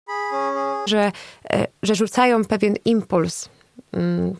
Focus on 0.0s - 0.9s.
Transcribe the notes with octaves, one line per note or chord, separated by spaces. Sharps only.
G#4 B5
C#4
G#4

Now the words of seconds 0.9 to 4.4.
że, e, że rzucają pewien impuls Mm,